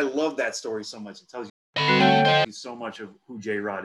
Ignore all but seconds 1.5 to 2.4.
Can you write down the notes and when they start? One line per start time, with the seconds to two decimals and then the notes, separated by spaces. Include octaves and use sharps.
1.77 D3 D#5 B5
1.88 G3 C4 F#4 B4
2.00 A3 C#5 F#5 G5
2.25 F4 C5 D#5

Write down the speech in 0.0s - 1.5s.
love that story so much. It tells